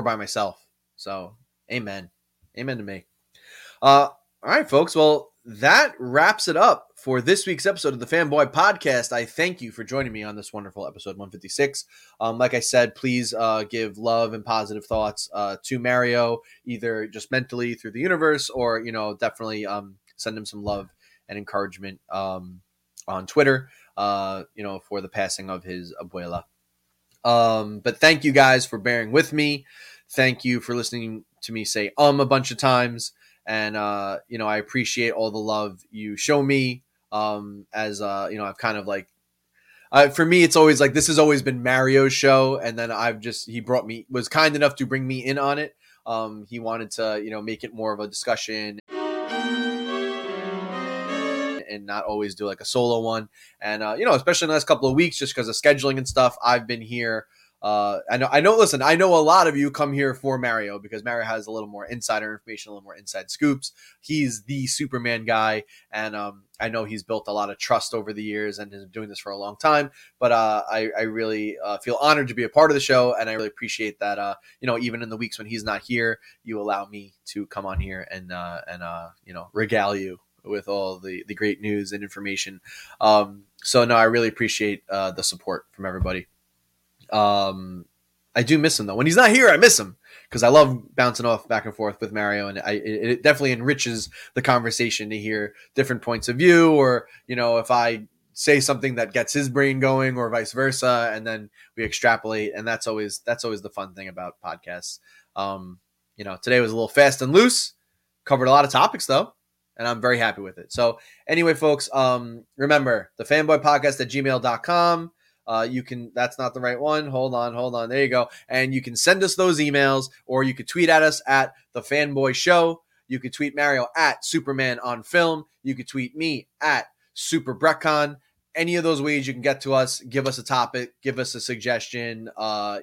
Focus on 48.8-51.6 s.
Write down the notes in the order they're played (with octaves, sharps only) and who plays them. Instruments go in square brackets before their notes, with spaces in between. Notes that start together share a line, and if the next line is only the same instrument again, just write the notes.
[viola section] D#4 F#4 G4
A#3 B3 A#4 G5
G4 C#5 E5
F#3 G3 E4
C4 C5 D#5
A3 C#4 A4 C#5 D5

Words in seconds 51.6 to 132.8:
and not always do like a solo one. And uh, you know, especially in the last couple of weeks, just because of scheduling and stuff, I've been here. Uh, I know, I know. Listen, I know a lot of you come here for Mario because Mario has a little more insider information, a little more inside scoops. He's the Superman guy, and um, I know he's built a lot of trust over the years and has been doing this for a long time. But uh, I, I, really uh, feel honored to be a part of the show, and I really appreciate that. Uh, you know, even in the weeks when he's not here, you allow me to come on here and uh, and uh, you know regale you with all the the great news and information. Um, so no, I really appreciate the support from everybody. Um, I do miss him though. When he's not here, I miss him because I love bouncing off back and forth with Mario, and I, it, it, definitely enriches the conversation to hear different points of view, or you know, if I say something that gets his brain going, or vice versa, and then we extrapolate, and that's always that's always the fun thing about podcasts. Um, you know, today was a little fast and loose, covered a lot of topics though, and I'm very happy with it. So anyway, folks, um, remember the fanboy podcast at gmail.com. Uh, you can, that's not the right one. Hold on, hold on. There you go. And you can send us those emails or you could tweet at us at the fanboy show. You could tweet Mario at Superman on Film. You could tweet me at Super Breckon. Any of those ways you can get to us. Give us a topic. Give us a suggestion. Uh,